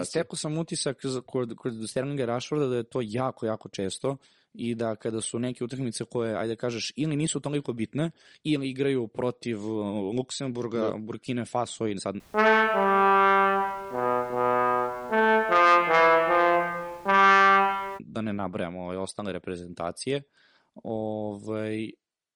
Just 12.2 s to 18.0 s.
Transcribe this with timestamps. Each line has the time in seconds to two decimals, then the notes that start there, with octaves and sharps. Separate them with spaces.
12.35 A3
12.75 G3
13.92 B2
14.32 B2
15.11 A3
15.50 F3
15.89 E3
16.29 F3
17.07 G3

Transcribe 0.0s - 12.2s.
stekao sam utisak kod, kod Sterlinga i Rashforda da je to jako, jako često i da kada su neke utakmice koje, ajde da kažeš, ili nisu toliko bitne, ili igraju protiv uh, Luksemburga, Da. Burkine Faso i sad